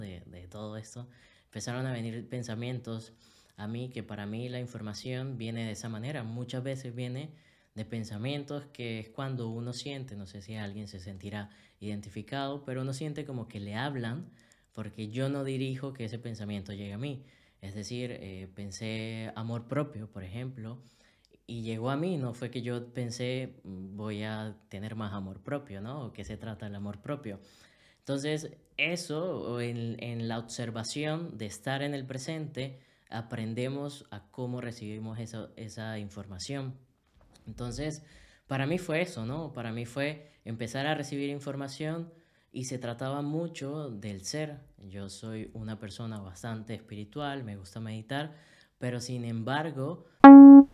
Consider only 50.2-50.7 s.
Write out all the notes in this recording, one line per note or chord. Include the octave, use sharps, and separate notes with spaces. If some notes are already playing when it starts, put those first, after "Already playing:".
C#4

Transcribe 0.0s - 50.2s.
de, de, todo esto, empezaron a venir pensamientos a mí que para mí la información viene de esa manera. Muchas veces viene de pensamientos que es cuando uno siente, no sé si alguien se sentirá identificado, pero uno siente como que le hablan porque yo no dirijo que ese pensamiento llegue a mí. Es decir, eh, pensé amor propio, por ejemplo, y llegó a mí, no fue que yo pensé mm, voy a tener más amor propio, ¿no? O que se trata del amor propio. Entonces, eso en, en la observación de estar en el presente, aprendemos a cómo recibimos esa, esa información. Entonces, para mí fue eso, ¿no? Para mí fue empezar a recibir información y se trataba mucho del ser. Yo soy una persona bastante espiritual, me gusta meditar, pero sin embargo,